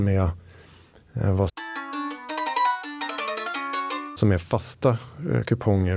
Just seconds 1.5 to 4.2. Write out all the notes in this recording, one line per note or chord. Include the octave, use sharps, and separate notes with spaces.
E4 A5
C#4
D4
B3
D#4 A#5
B5
C4 A#5
B5
F#4
D4
C4 A#5
E5
A3 D5
D#5
F4 E5
F5
C#4 D#5
F#4 C#5
D4 C5